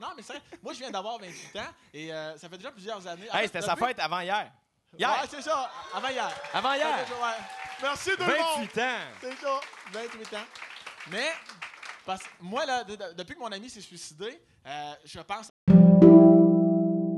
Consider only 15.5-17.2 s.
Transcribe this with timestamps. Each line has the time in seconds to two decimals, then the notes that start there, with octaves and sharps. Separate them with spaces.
15.68 F3 G3
16.02 E4 G4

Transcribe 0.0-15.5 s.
Non, mais c'est moi, je viens d'avoir 28 ans et euh, ça fait déjà plusieurs années. Hey, c'était sa fête avant hier. Hier! Ouais, c'est ça, avant hier. Avant hier! Ouais. Merci tout le monde. 28 ans! C'est ça, 28 ans. Mais, parce que moi, là, de- de- depuis que mon ami s'est suicidé, euh, je pense